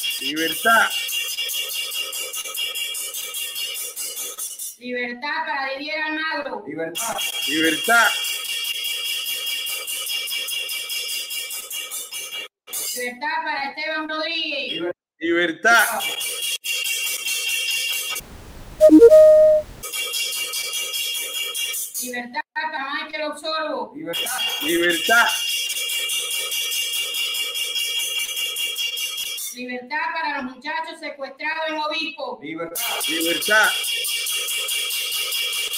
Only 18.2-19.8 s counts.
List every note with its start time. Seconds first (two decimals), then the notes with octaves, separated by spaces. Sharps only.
18.81 D#5
18.91 D#4
19.00 A#4
19.10 D#5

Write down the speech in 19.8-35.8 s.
Libertad para Michael Osorbo. Libertad. Libertad. Libertad para los muchachos secuestrados en Obispo. Libertad. Libertad.